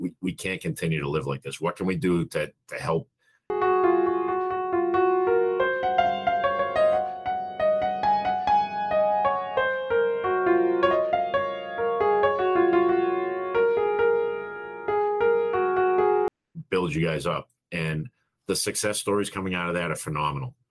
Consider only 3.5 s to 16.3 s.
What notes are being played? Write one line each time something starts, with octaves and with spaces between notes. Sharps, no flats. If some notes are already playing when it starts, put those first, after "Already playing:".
Already playing: F#4 G#4
F#4
F4
F#4
F#4
F#4
F4
F#4
A#4
C5
F#5
F5
F#5
F5
C#5
C#5
D#5
F#5
F#5
D#5
F#5
G#5
F#5
G#5
D#5
C#5
C5
A#4
F#4
F4
C#5
D#5
F5
C#5
A#4
G#4
C#5
F#4
F4
F4
F#4
A#4
G#4
A#4
G#4
A#4
F#4
F#4
G#4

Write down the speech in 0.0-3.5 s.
We, we can't continue to live like this. What can we do to, to help